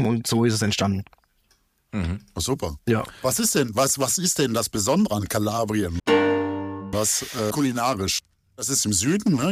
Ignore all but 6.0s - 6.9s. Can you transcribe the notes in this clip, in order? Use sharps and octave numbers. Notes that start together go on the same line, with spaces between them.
G2 D4 A#4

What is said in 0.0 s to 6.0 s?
und so ist es entstanden. Oh, super. Ja. Was ist denn, was, was ist denn das Besondere an Kalabrien?